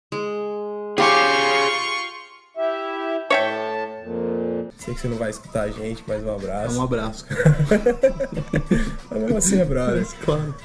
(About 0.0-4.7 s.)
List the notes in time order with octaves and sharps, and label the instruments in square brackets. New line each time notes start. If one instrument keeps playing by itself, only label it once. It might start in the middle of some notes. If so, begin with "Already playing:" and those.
[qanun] G#3
[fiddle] F4 C#6 [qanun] G4 [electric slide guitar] G#4 F5 G#5
[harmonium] E4 G4 E5
[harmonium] A2 A5 [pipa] C#5 E5 G5
[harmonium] F2 A#2